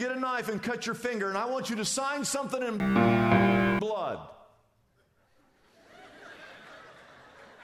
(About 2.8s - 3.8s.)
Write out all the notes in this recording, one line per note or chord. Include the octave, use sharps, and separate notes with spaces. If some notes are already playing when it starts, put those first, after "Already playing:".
Already playing: C2
A#2
C2